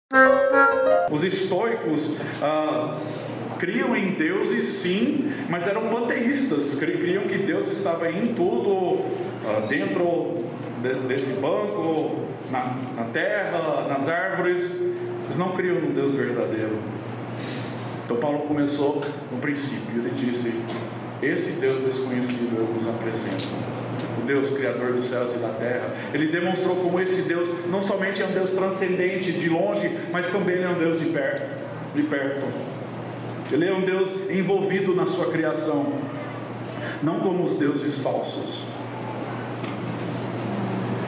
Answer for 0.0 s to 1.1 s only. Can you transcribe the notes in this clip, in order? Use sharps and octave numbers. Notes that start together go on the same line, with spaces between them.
C4 C5
C#5
C5
C#4 A#4
C5
D#5
F5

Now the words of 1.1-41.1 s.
Os estoicos ah, criam em deuses sim, mas eram panteístas, criam que Deus estava em tudo, uh, dentro de, desse banco, na, na, terra, nas árvores. Eles não criam um Deus verdadeiro. Então Paulo começou no princípio, ele disse: Esse Deus desconhecido eu vos apresento. O Deus Criador dos céus e da terra. Ele demonstrou como esse Deus não somente é um Deus transcendente de longe, mas também é um Deus de perto. De perto. Ele é um Deus envolvido na sua criação, não como os deuses falsos.